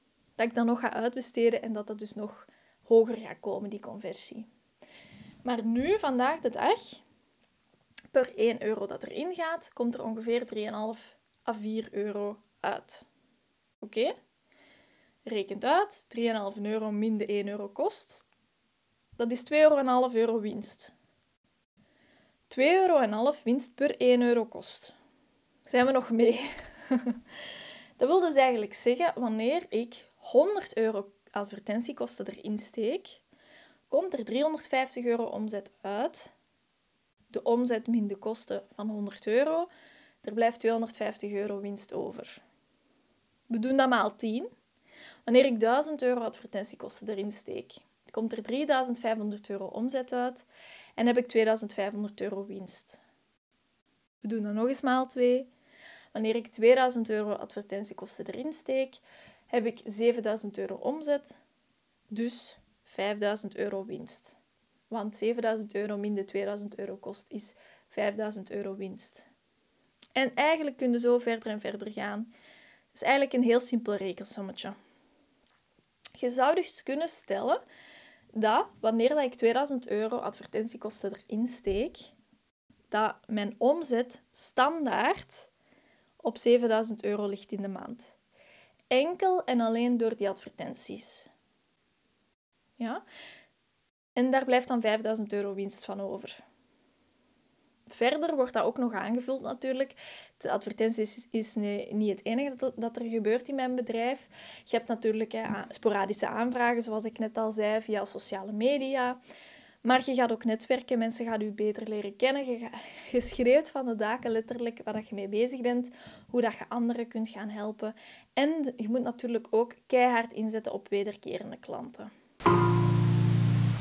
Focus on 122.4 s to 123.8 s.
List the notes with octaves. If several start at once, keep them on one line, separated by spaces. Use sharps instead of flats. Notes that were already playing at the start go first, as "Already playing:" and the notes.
A#2 D3 F3 F4 B5 C6